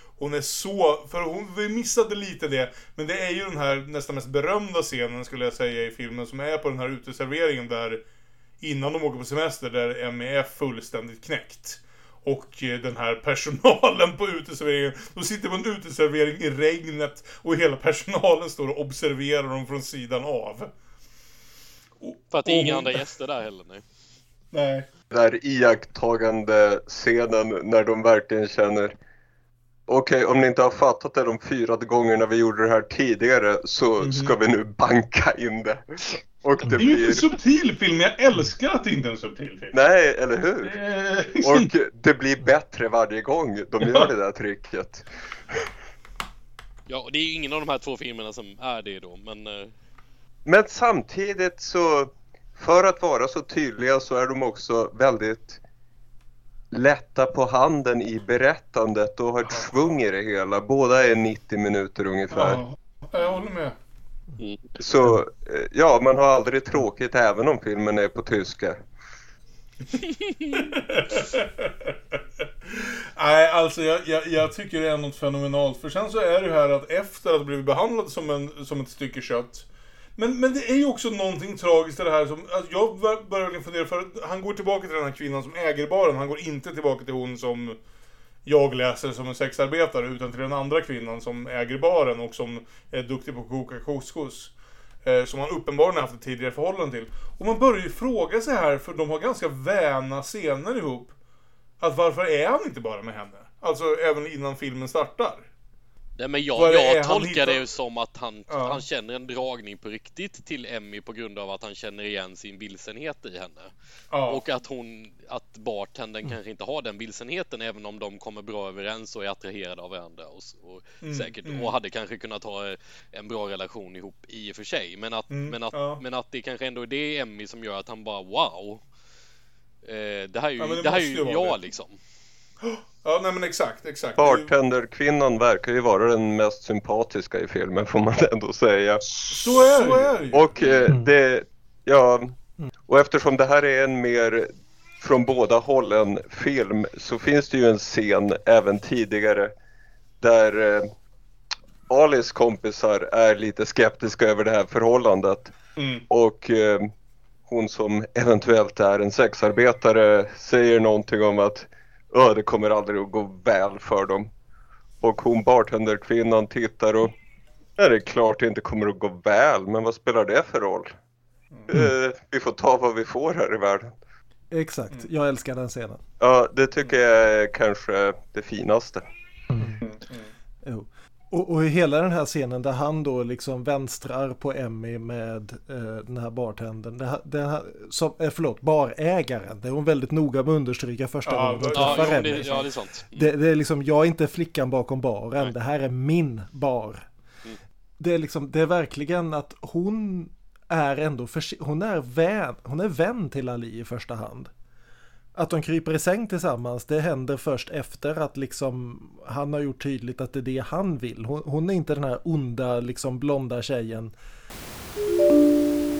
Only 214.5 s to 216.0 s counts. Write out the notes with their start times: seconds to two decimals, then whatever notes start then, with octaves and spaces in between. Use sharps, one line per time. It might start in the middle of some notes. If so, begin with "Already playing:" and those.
214.96 G#4
215.08 F4
215.19 D5
215.30 D4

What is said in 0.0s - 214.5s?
Hon är så, för hon, missade lite det, men det är ju den här nästan mest berömda scenen skulle jag säga i filmen som är på den här uteserveringen där innan de åker på semester där Emmy är fullständigt knäckt. Och eh, den här personalen på uteserveringen, de sitter på en uteservering i regnet och hela personalen står och observerar dem från sidan av. för att det är inga andra gäster där heller. Nej. Nej. Den här iakttagande scenen när de verkligen känner Okej, om ni inte har fattat det de fyra gångerna vi gjorde det här tidigare så ska vi nu banka in det. Och det Det är ju inte blir... en subtil film, jag älskar att det inte är en subtil film. Nej, eller hur? Eh, Och det blir bättre varje gång de gör det där tricket. Ja, och det är ju ingen av de här två filmerna som är det då, men... Men samtidigt så, för att vara så tydliga så är de också väldigt lätta på handen i berättandet och har ett svung i det hela. Båda är 90 minuter ungefär. Ja, jag håller med. Så ja, man har aldrig tråkigt även om filmen är på tyska. Nej, alltså jag, jag, jag tycker det är något fenomenalt. För sen så är det ju här att efter att ha blivit behandlad som, en, som ett stycke kött. Men, men det är ju också någonting tragiskt i det här som, alltså jag börjar verkligen fundera för att han går tillbaka till den här kvinnan som äger baren. Han går inte tillbaka till hon som jag läser som en sexarbetare utan till den andra kvinnan som äger baren och som är duktig på att koka couscous. Eh, som han uppenbarligen har haft ett tidigare förhållande till. Och man börjar ju fråga sig här, för de har ganska väna scener ihop. Att varför är han inte bara med henne? Alltså även innan filmen startar. Nej, men jag, jag tolkar hittar- det som att han, Ja. han känner en dragning på riktigt till Emmy på grund av att han känner igen sin vilsenhet i henne. Ja. Och att hon, att bartendern kanske inte har den vilsenheten även om de kommer bra överens och är attraherade av varandra och, och Mm, säkert mm. och hade kanske kunnat ha en bra relation ihop i och för sig. Men att, Mm, men att, ja. men att det kanske ändå är det Emmy som gör att han bara wow. Eh, det här är ju, det det här är ju jag det. liksom. Ja, nej men exakt, exakt. Bartenderkvinnan verkar ju vara den mest sympatiska i filmen får man ändå säga. Så är, så är det ju. Och eh, det, ja, och eftersom det här är en mer från båda hållen film så finns det ju en scen även tidigare där eh, Alis kompisar är lite skeptiska över det här förhållandet Mm. och eh, hon som eventuellt är en sexarbetare säger någonting om att "Ö, det kommer aldrig att gå väl för dem. Och hon bartenderkvinnan tittar och Ja, det är klart det inte kommer att gå väl, men vad spelar det för roll? Eh, vi får ta vad vi får här i världen. Exakt, jag älskar den scenen. Ja, det tycker jag är kanske det finaste. Jo. Och, och hela den här scenen där han då liksom vänstrar på Emmy med eh, den här bartendern. Det här, som, eh, förlåt, barägaren. Det är hon väldigt noga med att understryka första Ja, gången hon ja, träffar Emmy. det, ja, det är sant. Mm. Det, det är liksom, jag är inte flickan bakom baren, Nej. det här är min bar. Mm. Det är liksom, det är verkligen att hon är ändå, för, hon är vän, hon är vän till Ali i första hand. Att de kryper i säng tillsammans, det händer först efter att liksom han har gjort tydligt att det är det han vill. Hon, hon är inte den här onda, liksom blonda tjejen.